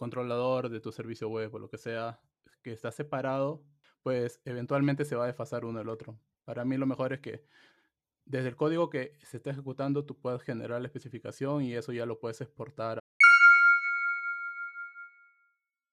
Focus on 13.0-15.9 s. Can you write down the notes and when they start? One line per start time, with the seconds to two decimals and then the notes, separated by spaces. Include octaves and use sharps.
13.20 F6 C#7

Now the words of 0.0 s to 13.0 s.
controlador de tu servicio web o lo que sea, que está separado, pues eventualmente se va a desfasar uno del otro. Para mí lo mejor es que desde el código que se está ejecutando tú puedes generar la especificación y eso ya lo puedes exportar